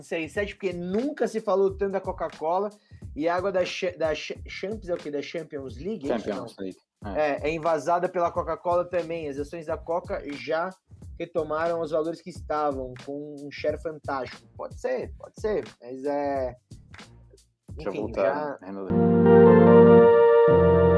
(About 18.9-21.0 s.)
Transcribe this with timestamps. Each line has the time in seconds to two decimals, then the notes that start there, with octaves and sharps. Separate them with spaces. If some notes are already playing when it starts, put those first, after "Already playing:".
Already playing: G2 F3 A#3
19.26 G4 A#4
19.46 A4 C5
19.67 A#4 D5
19.86 A#4 D5
20.48 F2 C3 E3